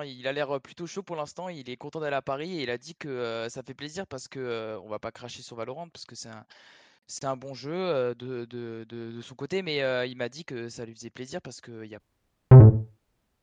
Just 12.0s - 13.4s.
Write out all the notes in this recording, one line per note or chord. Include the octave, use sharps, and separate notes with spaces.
C3
A2